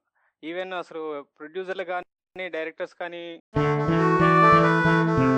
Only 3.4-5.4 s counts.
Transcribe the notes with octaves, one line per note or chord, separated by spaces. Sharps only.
D3 A3
A3
E3
F#4
E3 D5
A3
E3
B4
E3 A3
A3
C3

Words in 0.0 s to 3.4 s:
ఈవెన్ అసలు ప్రొడ్యూసర్లు కానీ డైరెక్టర్స్ కానీ